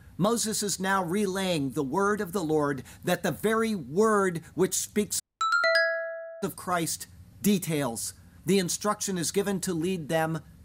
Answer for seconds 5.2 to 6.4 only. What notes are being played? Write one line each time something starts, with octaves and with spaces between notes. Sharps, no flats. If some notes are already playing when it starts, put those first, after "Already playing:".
E6
F6
E5
G#6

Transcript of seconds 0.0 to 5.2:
Moses is now relaying the word of the Lord that the very word which speaks